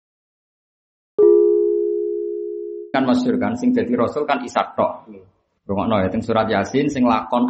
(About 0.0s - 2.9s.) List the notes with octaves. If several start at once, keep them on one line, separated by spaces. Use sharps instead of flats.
F4 G#4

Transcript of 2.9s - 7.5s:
kan masyhur kan sing dadi rasul kan Isa tok. Rungokno ya surat Yasin sing lakon